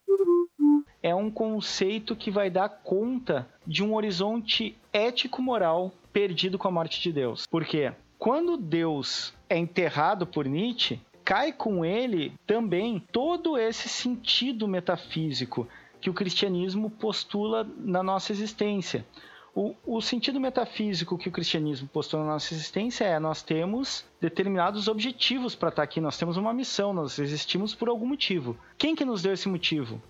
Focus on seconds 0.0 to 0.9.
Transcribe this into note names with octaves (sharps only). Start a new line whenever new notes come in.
G4
G4
F4
D4